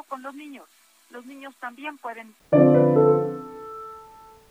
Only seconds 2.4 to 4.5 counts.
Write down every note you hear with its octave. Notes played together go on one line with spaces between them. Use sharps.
D3 F3 C4 D5
B4
A4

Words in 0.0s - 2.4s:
con los niños. Los niños también pueden